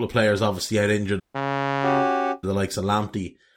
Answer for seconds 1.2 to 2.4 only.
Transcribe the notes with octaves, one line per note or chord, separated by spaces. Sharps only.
C#3
C#4 F#4 G4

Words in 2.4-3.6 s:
the likes of Lamptey